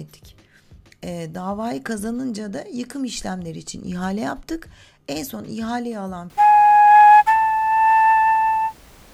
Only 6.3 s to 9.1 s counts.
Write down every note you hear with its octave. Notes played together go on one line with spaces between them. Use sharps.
G#5
A5